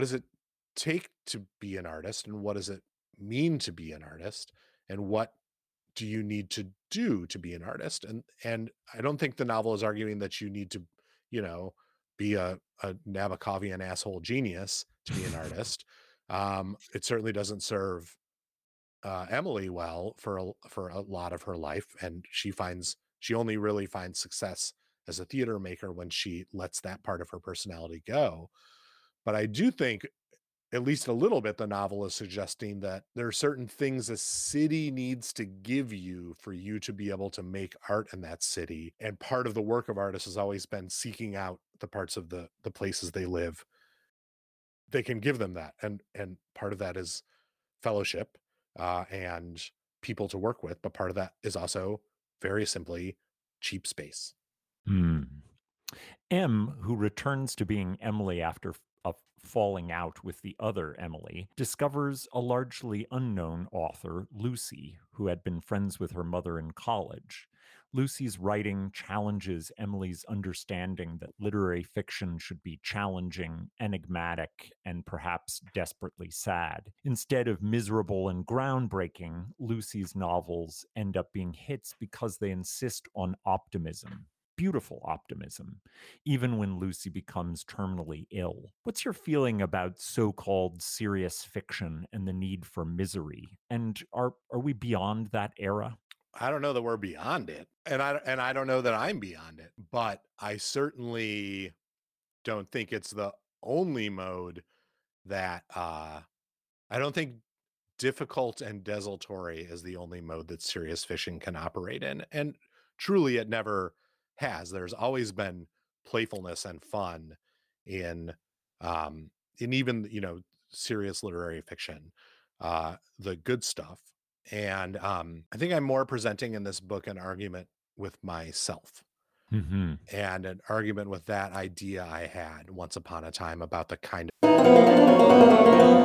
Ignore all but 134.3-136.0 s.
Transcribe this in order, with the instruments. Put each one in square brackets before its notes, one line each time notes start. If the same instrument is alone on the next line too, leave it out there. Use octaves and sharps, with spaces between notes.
[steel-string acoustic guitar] E3 D#4
C4
F3 B3
A#3
F3 D4
D4
F#2 C#4
A#3
F#2 B3
A#3
F#2 A3
A#3
F3
B3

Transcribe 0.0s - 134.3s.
does it take to be an artist and what does it mean to be an artist and what do you need to do to be an artist? And and i don't think the novel is arguing that you need to you know be a, a nabokovian asshole genius to be an artist. Um it certainly doesn't serve uh emily well for a, for a lot of her life and she finds she only really finds success as a theater maker when she lets that part of her personality go but i do think at least a little bit, the novel is suggesting that there are certain things a city needs to give you for you to be able to make art in that city. And part of the work of artists has always been seeking out the parts of the the places they live. They can give them that, and and part of that is fellowship uh, and people to work with, but part of that is also very simply cheap space. Hmm. M, who returns to being Emily after a falling out with the other Emily, discovers a largely unknown author, Lucy, who had been friends with her mother in college. Lucy's writing challenges Emily's understanding that literary fiction should be challenging, enigmatic, and perhaps desperately sad. Instead of miserable and groundbreaking, Lucy's novels end up being hits because they insist on optimism beautiful optimism, even when Lucy becomes terminally ill. What's your feeling about so called serious fiction and the need for misery? And are, are we beyond that era? I don't know that we're beyond it. And I and I don't know that I'm beyond it, but I certainly don't think it's the only mode that uh I don't think difficult and desultory is the only mode that serious fiction can operate in. And truly it never has. There's always been playfulness and fun in um in even you know serious literary fiction uh the good stuff and um i think i'm more presenting in this book an argument with myself mm-hmm. and an argument with that idea i had once upon a time about the kind